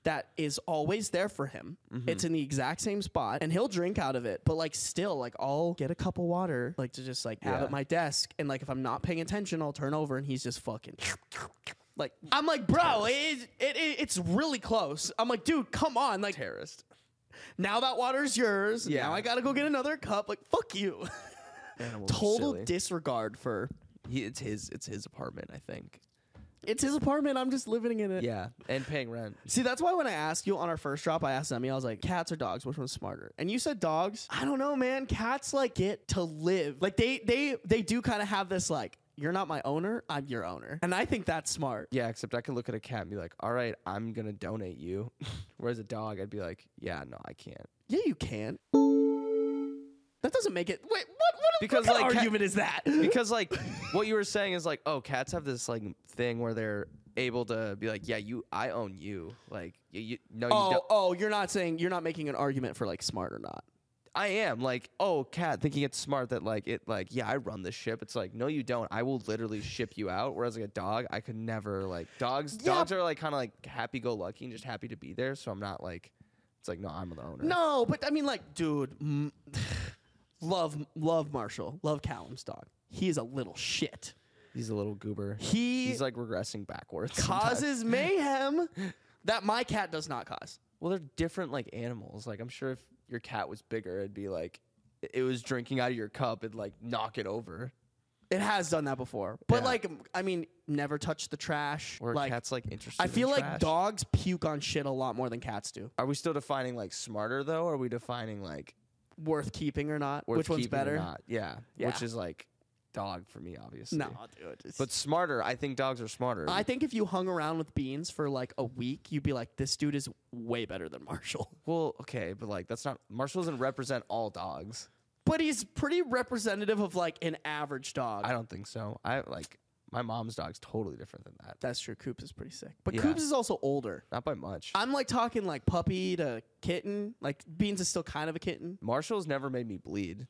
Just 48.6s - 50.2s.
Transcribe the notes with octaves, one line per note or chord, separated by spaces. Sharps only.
C#4 A4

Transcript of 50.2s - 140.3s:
That doesn't make it. Wait, what? What, Because, what like, cat- argument is that? because like what you were saying is like oh cats have this like thing where they're able to be like yeah you i own you like you, you no you oh, don't oh, you're not saying you're not making an argument for like smart or not. i am like oh cat thinking it's smart that like it like yeah i run this ship it's like no you don't i will literally ship you out whereas like a dog i could never like dogs Yeah. dogs are like kind of like happy-go-lucky and just happy to be there so i'm not like it's like no i'm the owner No, but I mean, like, dude, mm, love love Marshall, love Callum's dog. He is a little shit. he's a little goober He he's like regressing backwards causes mayhem that my cat does not cause. Well, they're different like animals. Like I'm sure if your cat was bigger, it'd be like it was drinking out of your cup, it'd like knock it over. It has done that before, but Yeah. like, I mean, never touch the trash. Or like, cats like interested. I in feel like trash? dogs puke on shit a lot more than cats do. Are we still defining like smarter though? Or are we defining like Worth keeping or not? worth Which one's keeping or better? Not? Yeah. Yeah. Which is like dog for me, obviously. No, dude. it's- But smarter, I think dogs are smarter. I think if you hung around with Beans for like a week, you'd be like, this dude is way better than Marshall. well, okay, but like that's not Marshall doesn't represent all dogs. But he's pretty representative of like an average dog. I don't think so. I like my mom's dog's totally different than that. That's true. Coops is pretty sick. But Yeah. Coops is also older. Not by much. I'm like talking like puppy to kitten. Like Beans is still kind of a kitten. Marshall's never made me bleed.